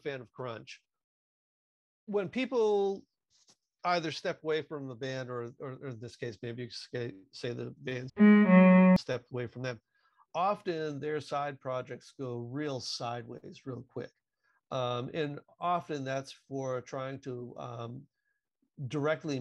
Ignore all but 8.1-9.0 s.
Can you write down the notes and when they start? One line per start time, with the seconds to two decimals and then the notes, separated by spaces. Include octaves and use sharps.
8.19 G#3
8.48 F#3